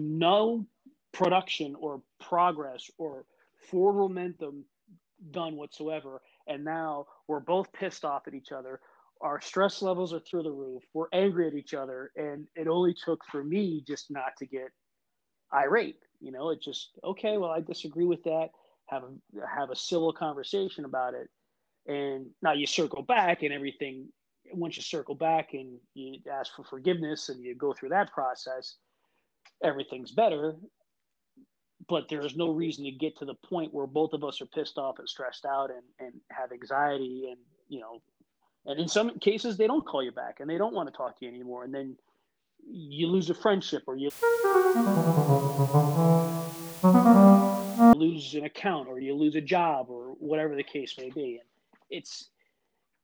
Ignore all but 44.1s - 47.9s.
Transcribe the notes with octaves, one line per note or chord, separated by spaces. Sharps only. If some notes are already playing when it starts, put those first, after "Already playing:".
A#4
G4
F#4
F#4
A#3
G3
E3
E3
D3
C#3
C#3
D3
E3
F#3
B3
A#3
G3
A#3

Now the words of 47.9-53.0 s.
lose an account or you lose a job or whatever the case may be. And it's